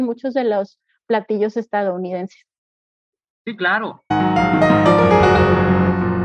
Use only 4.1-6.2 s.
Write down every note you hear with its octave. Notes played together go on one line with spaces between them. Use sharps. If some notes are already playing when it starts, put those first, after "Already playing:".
Already playing: G#2 D#3 F#5 G#5
F#3
A#1 F5
D#3
D#5
G#2
F3 D5
F#2 A#4
G#4
F#1 F#4
F#1 F#4
F3
F#2
F3
A#2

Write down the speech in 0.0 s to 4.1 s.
muchos de los platillos estadounidenses. Sí, claro.